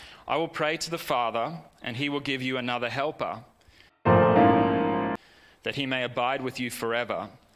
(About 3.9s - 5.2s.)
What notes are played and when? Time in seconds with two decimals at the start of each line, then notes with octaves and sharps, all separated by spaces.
4.05 A#1 A#2 F3 A3 A#4 C5
4.36 G#2 F3 A#3 C#4 E4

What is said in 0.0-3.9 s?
I will pray to the Father, and he will give you another helper,